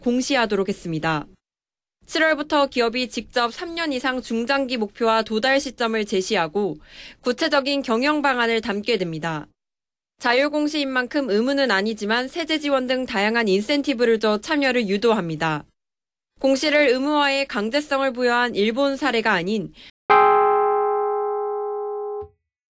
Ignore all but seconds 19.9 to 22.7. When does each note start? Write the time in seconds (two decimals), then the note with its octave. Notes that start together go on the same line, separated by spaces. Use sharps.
20.10 G#4 G5 C6 E6